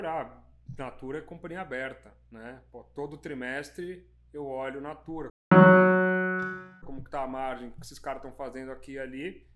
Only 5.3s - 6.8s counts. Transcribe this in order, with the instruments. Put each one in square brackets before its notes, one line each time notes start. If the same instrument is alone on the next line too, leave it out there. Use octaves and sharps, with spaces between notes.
[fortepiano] F#3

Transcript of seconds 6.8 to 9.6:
como que tá a margem, o que esses caras estão fazendo aqui e ali,